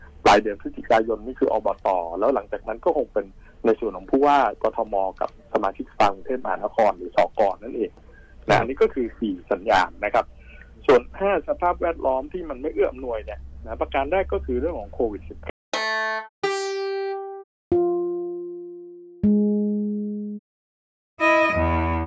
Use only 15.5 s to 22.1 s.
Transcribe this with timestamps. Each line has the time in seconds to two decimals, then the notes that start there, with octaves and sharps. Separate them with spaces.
15.73 A3
16.43 G4
17.72 F4
19.24 G#3
21.20 E4 D#5
21.53 E2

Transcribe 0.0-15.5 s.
ปลายเดือนพฤศจิกายนนี่คืออบตแล้วหลังจากนั้นก็คงเป็นในส่วนของผู้ว่ากทมกับส มาชิกสภากรุงเทพมหานครหรือสกนั่นเองนะอันนี้ก็คือสี่สัญญาณนะครับส่วนห้าสภาพแวดล้อมที่มันไม่เอื้ออำนวยเนี่ยนะประการแรกก็คือเรื่องของโควิด